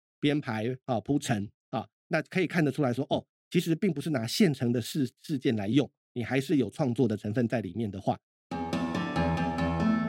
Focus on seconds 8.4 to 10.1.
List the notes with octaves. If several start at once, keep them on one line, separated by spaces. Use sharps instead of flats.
E2
E2
D3
E2
E2
E2
A3